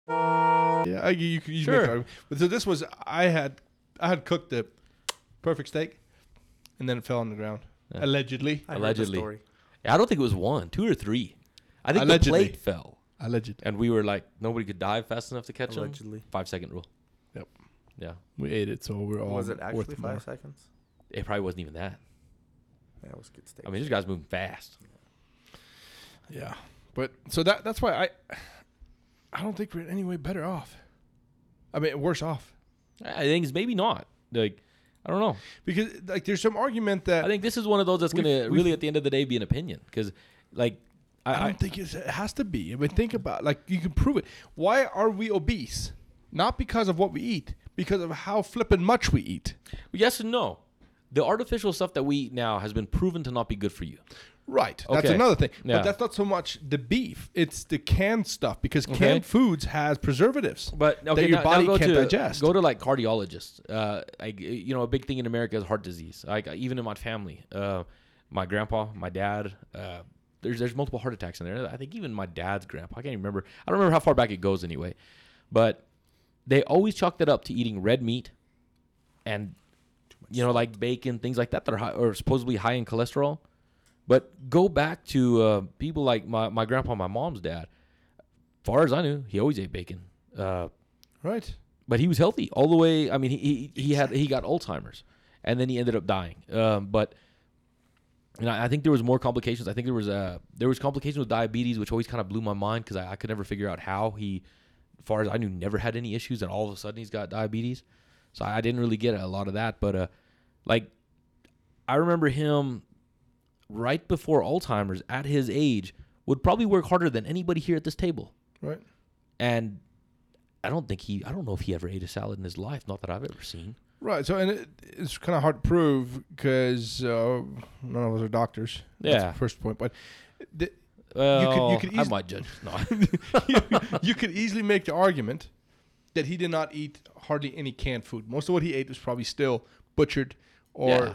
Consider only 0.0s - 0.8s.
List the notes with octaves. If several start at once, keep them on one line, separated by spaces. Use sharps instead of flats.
E3 A#4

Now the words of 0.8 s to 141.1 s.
yeah. I, you, could- you Sure. Make but so this was I had I had cooked the perfect steak, and then it fell on the ground. Yeah. Allegedly, I Allegedly. Heard the story. I don't think it was one, two or three. I think Allegedly. the plate fell, Allegedly. and we were like, nobody could dive fast enough to catch them. Allegedly. Five second rule. Yep. Yeah, We ate it, so we're all was it actually worth more. five seconds? it probably wasn't even that. Yeah, it was good steak. I mean, this guy's moving fast. Yeah, but so that that's why I I don't think we're in any way better off. I mean, worse off I think it's maybe not. Like, I don't know. because like there's some argument that I think this is one of those that's going to really, at the end of the day, be an opinion. Because, like, I, I don't think it's, it has to be. I mean, think about like you can prove it. Why are we obese? Not because of what we eat, because of how flippin' much we eat. yes and no. The artificial stuff that we eat now has been proven to not be good for you. Right. That's Okay. another thing. Yeah. But that's not so much the beef. It's the canned stuff because canned foods has preservatives But okay, that your now- body now go can't to, digest. Go to like cardiologists. Uh, like you know, a big thing in America is heart disease. Like even in my family, uh, my grandpa, my dad. Uh, there's there's multiple heart attacks in there. I think even my dad's grandpa. I can't even remember. I don't remember how far back it goes anyway. But they always chalked it up to eating red meat and you know like bacon, things like that that are high, or supposedly high in cholesterol. But go back to uh, people like my, my grandpa, my mom's dad. Far as I knew, he always ate bacon. Uh, right. but he was healthy all the way. I mean, he he, he had he got Alzheimer's, and then he ended up dying. Um, but and I, I think there was more complications. I think there was uh there was complications with diabetes, which always kind of blew my mind because I, I could never figure out how he, far as I knew, never had any issues, and all of a sudden he's got diabetes. So I didn't really get a lot of that. But uh, like I remember him right before Alzheimer's at his age would probably work harder than anybody here at this table Right. and I don't think he. I don't know if he ever ate a salad in his life. Not that I've ever seen. Right. So, and it, it's kind of hard to prove because uh, none of us are doctors. That's Yeah. the first point. But the, Well, you could I might judge. No, you, you could easily make the argument that he did not eat hardly any canned food. Most of what he ate was probably still butchered or, Yeah.